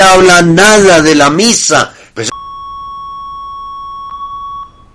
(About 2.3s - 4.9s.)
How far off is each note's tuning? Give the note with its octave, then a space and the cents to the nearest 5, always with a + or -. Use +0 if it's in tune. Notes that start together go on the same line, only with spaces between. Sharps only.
C#6 +0
C#6 +15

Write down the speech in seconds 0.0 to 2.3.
habla nada de la misa. Pues